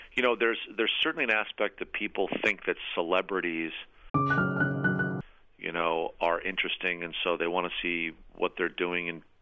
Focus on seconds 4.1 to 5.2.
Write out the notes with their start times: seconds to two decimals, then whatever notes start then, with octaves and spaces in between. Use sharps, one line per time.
4.14 C#3 D6
4.30 F#6
4.37 F#3 F6
4.56 F6
4.60 C#3 F#6
4.84 F#3 F#6
4.99 F#6